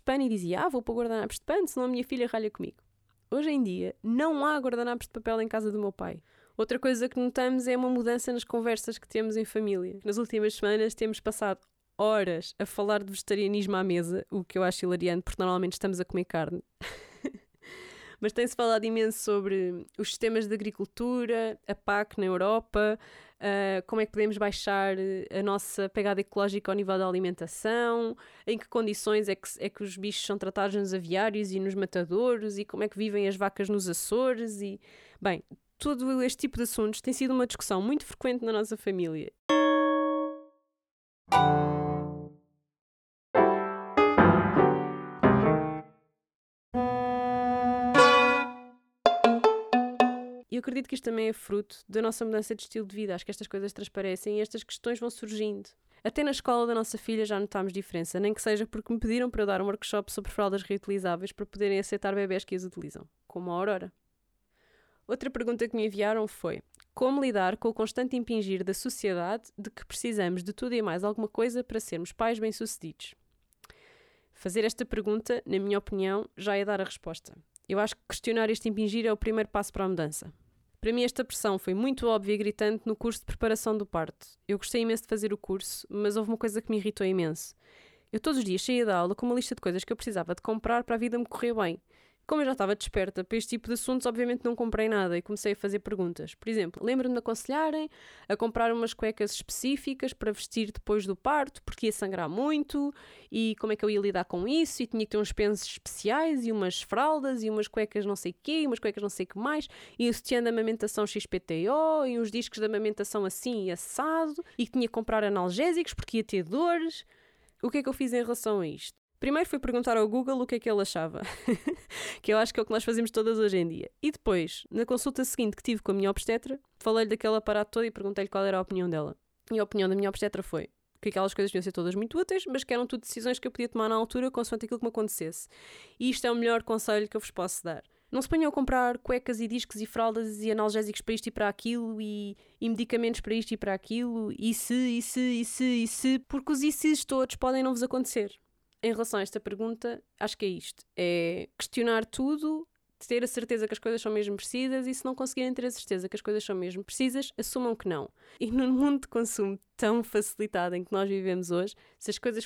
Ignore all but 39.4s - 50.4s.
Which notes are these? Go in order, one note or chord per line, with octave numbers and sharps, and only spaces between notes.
D#4 C#5 C#6
F2 D3 G4 B4 F#5
G3 E4 F#4 A4 C5
D4 G#4
G#1 D2 G2 E3 F3
D3 F#3 B3 G4
C#2 C3
D#3 A3
B3
C#4 B4
F5
A#3
A4
B3
B3